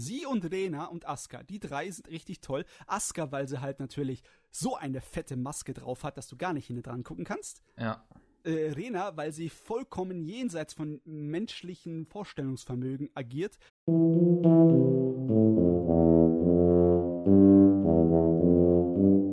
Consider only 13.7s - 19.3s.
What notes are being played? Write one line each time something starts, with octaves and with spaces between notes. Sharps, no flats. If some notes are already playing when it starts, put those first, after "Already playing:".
E3
F3
E3
C3
A2
F2
E2
F2
G2
E2
E2
F2
G2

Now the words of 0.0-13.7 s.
Sie und Rena und Asuka, die drei sind richtig toll. Asuka, weil sie halt natürlich so eine fette Maske drauf hat, dass du gar nicht hinten dran gucken kannst. Ja. Äh, Rena, weil sie vollkommen jenseits von menschlichen Vorstellungsvermögen agiert.